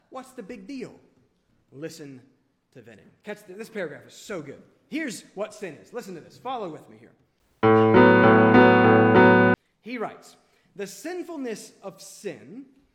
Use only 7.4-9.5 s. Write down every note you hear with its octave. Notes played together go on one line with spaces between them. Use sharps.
A2
F#3 B3
A2
F#3 B3
A2
F#3 B3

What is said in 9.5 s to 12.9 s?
He writes The sinfulness of sin